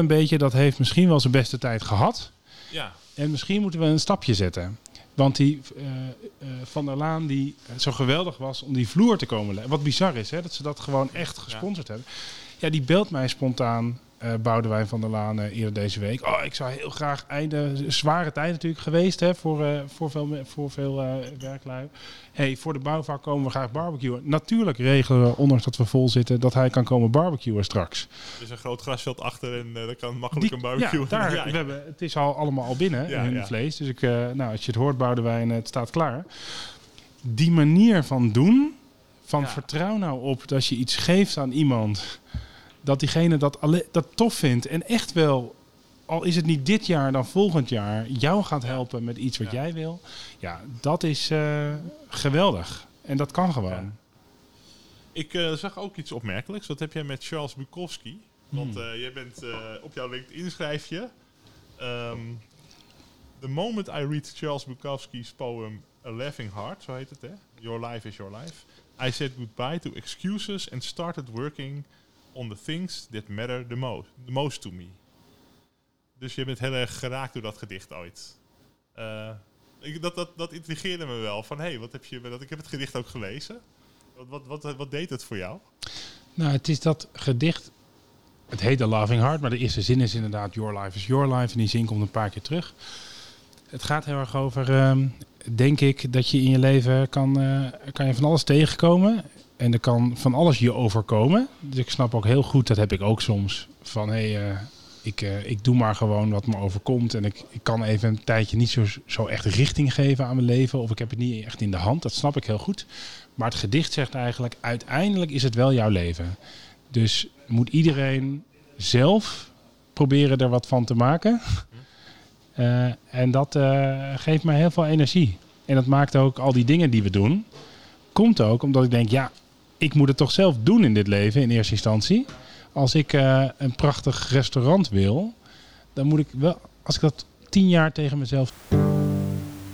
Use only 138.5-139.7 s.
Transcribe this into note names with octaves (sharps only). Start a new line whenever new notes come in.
G2 D3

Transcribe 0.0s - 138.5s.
een beetje, dat heeft misschien wel zijn beste tijd gehad. Ja. En misschien moeten we een stapje zetten. Want die uh, uh, Van der Laan, die zo geweldig was om die vloer te komen leggen. Wat bizar is, hè, dat ze dat gewoon echt gesponsord hebben. Ja, die belt mij spontaan uh, Boudewijn van der Laan uh, eerder deze week. Oh, ik zou heel graag einde, zware tijd natuurlijk geweest hè, voor, uh, voor veel, voor veel werklui. Hey, voor de bouwvaart komen we graag barbecuen. Natuurlijk regelen we, ondanks dat we vol zitten, dat hij kan komen barbecuen straks. Er is een groot grasveld achter en dat kan makkelijk een barbecue. Ja, daar, We hebben, het is al allemaal al binnen ja, in ja. vlees. Dus ik, nou, als je het hoort, Boudewijn, het staat klaar. Die manier van doen, van vertrouw nou op dat je iets geeft aan iemand dat diegene dat, dat tof vindt en echt wel, al is het niet dit jaar, dan volgend jaar, jou gaat helpen met iets wat jij wil. Ja, dat is uh, geweldig. En dat kan gewoon. Ja. Ik uh, zag ook iets opmerkelijks. Dat heb jij met Charles Bukowski. Want uh, jij bent op jouw LinkedIn schrijf je. Um, the moment I read Charles Bukowski's poem A Laughing Heart, zo heet het hè? Your life is your life. I said goodbye to excuses and started working on the things that matter the most, the most to me. Dus je bent heel erg geraakt door dat gedicht ooit. Uh, ik, dat, dat, dat intrigeerde me wel. Van hé, hey, wat heb je dat? Ik heb het gedicht ook gelezen. Wat, wat, wat, wat deed het voor jou? Nou, het is dat gedicht. Het heet The Loving Heart, maar de eerste zin is inderdaad Your Life is Your Life. En die zin komt een paar keer terug. Het gaat heel erg over, uh, denk ik, dat je in je leven kan, uh, kan je van alles tegenkomen. En er kan van alles je overkomen. Dus ik snap ook heel goed, dat heb ik ook soms, van hé, hey, uh, ik, uh, ik doe maar gewoon wat me overkomt. En ik, ik kan even een tijdje niet zo, zo echt richting geven aan mijn leven. Of ik heb het niet echt in de hand. Dat snap ik heel goed. Maar het gedicht zegt eigenlijk, uiteindelijk is het wel jouw leven. Dus moet iedereen zelf proberen er wat van te maken. Uh, en dat geeft mij heel veel energie. En dat maakt ook al die dingen die we doen. Komt ook omdat ik denk, ja, ik moet het toch zelf doen in dit leven in eerste instantie. Als ik uh, een prachtig restaurant wil, dan moet ik wel, als ik dat tien jaar tegen mezelf